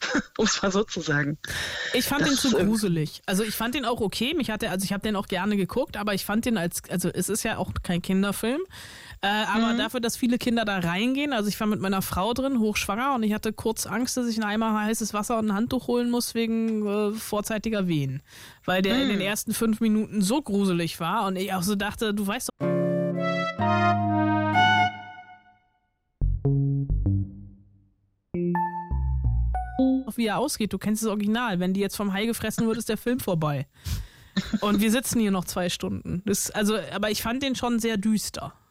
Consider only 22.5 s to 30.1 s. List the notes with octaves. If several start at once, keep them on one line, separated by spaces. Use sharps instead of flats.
C#3 F3 D5
C#5 E5
G#2 F4 D#5 F5 A#5
D#4
F#5 A5
F#1
C#3
G1
G2
F3
A5
C2
A#1
F#5
C4